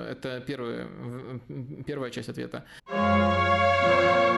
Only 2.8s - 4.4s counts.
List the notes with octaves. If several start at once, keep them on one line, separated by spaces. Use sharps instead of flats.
F#2 F3 G#3 C#5 F5
A#2 F3 C4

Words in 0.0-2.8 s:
Это первая, первая часть ответа.